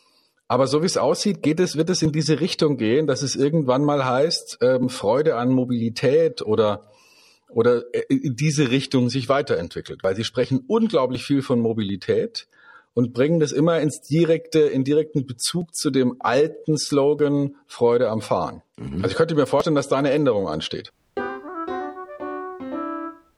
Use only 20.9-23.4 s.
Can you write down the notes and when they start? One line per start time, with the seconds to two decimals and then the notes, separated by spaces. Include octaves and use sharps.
21.17 B3 G4
21.29 C4
21.42 D4
21.48 F#4
21.55 E4
21.67 C4 F#4
21.80 D4
21.94 F#4
22.07 D5
22.20 D4 F#4
22.60 C4
22.71 D4 E4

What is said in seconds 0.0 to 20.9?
aber so wie es aussieht, geht es, wird es in diese Richtung gehen, dass es irgendwann mal heißt, ähm, Freude an Mobilität oder oder äh, in diese Richtung sich weiterentwickelt, weil sie sprechen unglaublich viel von Mobilität und bringen das immer ins direkte, in direkten Bezug zu dem alten Slogan Freude am Fahren. Mhm. Also ich könnte mir vorstellen, dass da eine Änderung ansteht.